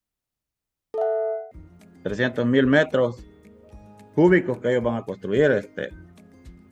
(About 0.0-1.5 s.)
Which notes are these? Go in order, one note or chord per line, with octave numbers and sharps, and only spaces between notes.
A4 E5 F#5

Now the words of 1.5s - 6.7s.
mil metros cúbicos que ellos van a construir. Este.